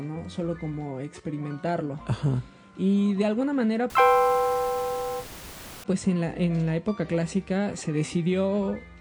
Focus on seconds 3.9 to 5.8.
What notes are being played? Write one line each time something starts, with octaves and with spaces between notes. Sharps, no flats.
B4 G5 C6 E6